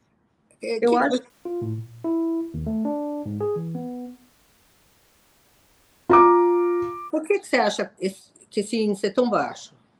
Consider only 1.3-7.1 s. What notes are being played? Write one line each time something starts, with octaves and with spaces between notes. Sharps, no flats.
F4
A2
A#2
E4
D#2
A3
D4
G#2
G#4
E3
B3
F4 A#5 D6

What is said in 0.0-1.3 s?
É, Eu que, acho...